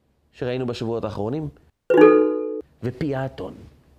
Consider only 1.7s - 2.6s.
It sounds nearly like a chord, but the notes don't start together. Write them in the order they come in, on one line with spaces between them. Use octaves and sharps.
B4 F#4 D#4 A4